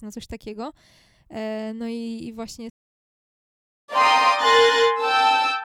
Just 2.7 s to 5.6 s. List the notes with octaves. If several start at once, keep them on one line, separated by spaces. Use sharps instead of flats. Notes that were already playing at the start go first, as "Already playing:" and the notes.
D5 F5 G5 A#5 C6 D#6
A#4 G#5 C6 F#6 A6 A#6
G5 A5 E6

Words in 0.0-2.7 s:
na coś takiego. E, no i, i właśnie